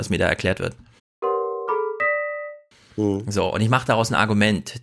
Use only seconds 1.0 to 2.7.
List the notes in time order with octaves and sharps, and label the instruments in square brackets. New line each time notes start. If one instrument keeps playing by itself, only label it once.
[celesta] G4 A#4 B4 C#5 F#5 C6
G#4 A4 A#5 B5 D6 F6
D5 D#6 A#6 B6 E7